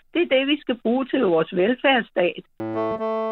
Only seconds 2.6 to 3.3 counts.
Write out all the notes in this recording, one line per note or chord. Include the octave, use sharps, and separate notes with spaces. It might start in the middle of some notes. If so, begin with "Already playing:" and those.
Already playing: A2
A3
A3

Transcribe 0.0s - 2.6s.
det er det, vi skal bruge til vores velfærdsstat